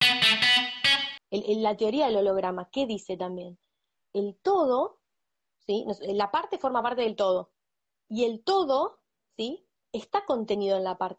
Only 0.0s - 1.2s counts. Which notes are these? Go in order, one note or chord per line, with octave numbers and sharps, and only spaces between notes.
B3
A3
B3
C#4